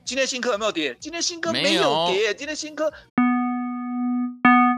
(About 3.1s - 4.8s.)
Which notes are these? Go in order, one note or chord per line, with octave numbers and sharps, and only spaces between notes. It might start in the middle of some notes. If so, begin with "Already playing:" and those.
B3
B3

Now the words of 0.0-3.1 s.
今天新科有没有跌？今天新科没有跌。有今天新科。